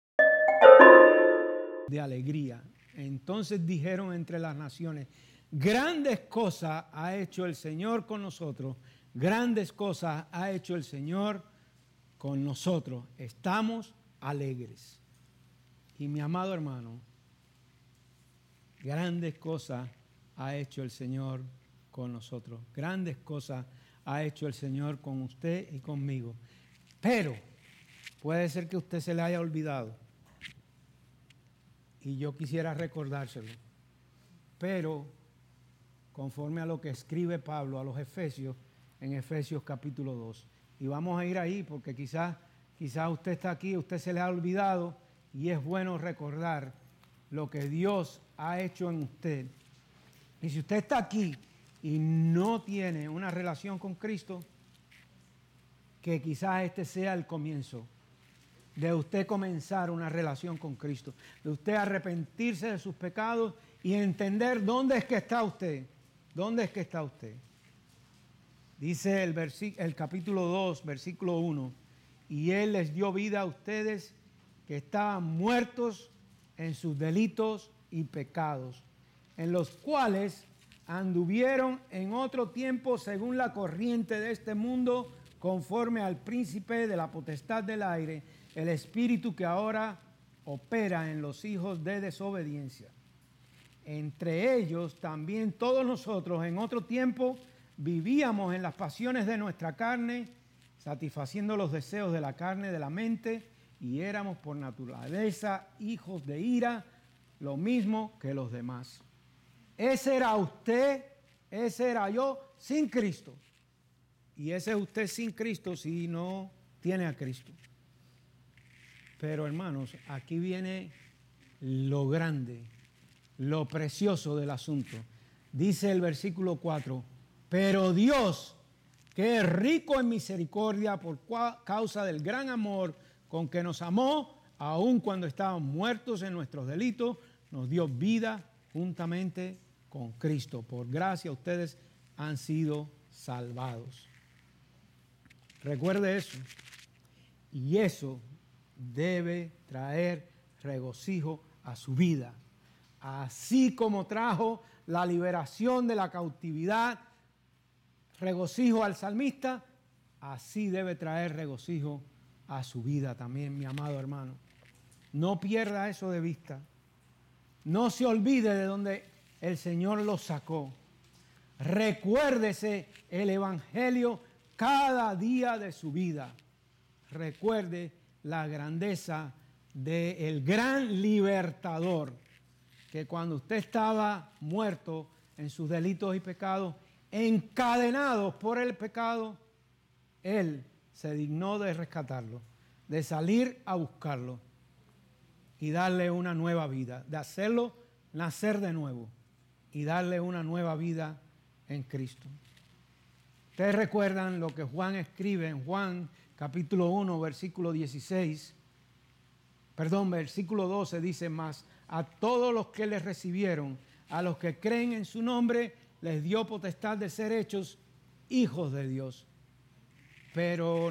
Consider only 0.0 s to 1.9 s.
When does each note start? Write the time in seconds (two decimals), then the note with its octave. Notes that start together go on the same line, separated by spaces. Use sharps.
0.19 D#5
0.48 G5
0.61 A4 A#4 C5 C#5 E5 A5
0.79 D#4 F4 F#4 A4 D#5 B5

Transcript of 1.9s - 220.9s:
de alegría. Entonces dijeron entre las naciones, Grandes cosas ha hecho el Señor con nosotros. Grandes cosas ha hecho el Señor con nosotros. Estamos alegres. Y mi amado hermano, grandes cosas ha hecho el Señor con nosotros. Grandes cosas ha hecho el Señor con usted y conmigo. Pero puede ser que usted se le haya olvidado. Y yo quisiera recordárselo. Pero conforme a lo que escribe Pablo a los Efesios en Efesios capítulo 2. Y vamos a ir ahí porque quizás quizás usted está aquí, usted se le ha olvidado y es bueno recordar lo que Dios ha hecho en usted. Y si usted está aquí y no tiene una relación con Cristo, que quizás este sea el comienzo de usted comenzar una relación con Cristo, de usted arrepentirse de sus pecados y entender dónde es que está usted ¿Dónde es que está usted? Dice el, el capítulo 2, versículo 1, y Él les dio vida a ustedes que estaban muertos en sus delitos y pecados, en los cuales anduvieron en otro tiempo según la corriente de este mundo, conforme al príncipe de la potestad del aire, el espíritu que ahora opera en los hijos de desobediencia. Entre ellos también todos nosotros en otro tiempo vivíamos en las pasiones de nuestra carne, satisfaciendo los deseos de la carne, de la mente, y éramos por naturaleza hijos de ira, lo mismo que los demás. Ese era usted, ese era yo sin Cristo. Y ese es usted sin Cristo si no tiene a Cristo. Pero hermanos, aquí viene lo grande lo precioso del asunto. Dice el versículo 4, pero Dios, que es rico en misericordia por causa del gran amor con que nos amó, aun cuando estábamos muertos en nuestros delitos, nos dio vida juntamente con Cristo. Por gracia ustedes han sido salvados. Recuerde eso. Y eso debe traer regocijo a su vida. Así como trajo la liberación de la cautividad, regocijo al salmista, así debe traer regocijo a su vida también, mi amado hermano. No pierda eso de vista. No se olvide de donde el Señor lo sacó. Recuérdese el Evangelio cada día de su vida. Recuerde la grandeza del gran libertador, que cuando usted estaba muerto en sus delitos y pecados, encadenados por el pecado, Él se dignó de rescatarlo, de salir a buscarlo y darle una nueva vida, de hacerlo nacer de nuevo y darle una nueva vida en Cristo. Ustedes recuerdan lo que Juan escribe en Juan capítulo 1, versículo 16, perdón, versículo 12 dice más, a todos los que les recibieron, a los que creen en su nombre, les dio potestad de ser hechos hijos de Dios. Pero